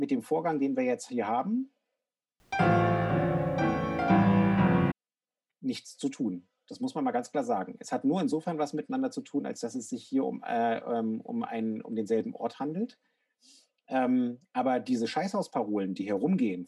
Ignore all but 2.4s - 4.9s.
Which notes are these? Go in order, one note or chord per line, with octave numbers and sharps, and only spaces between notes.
G5
A1 A2 F3 A3 F5
E2 D3 F3 C#4
E2 E3 A3 C#4 G5
F5
A1 G2 E3 G5
G1 F2 C#3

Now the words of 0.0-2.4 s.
mit dem Vorgang, den wir jetzt hier haben,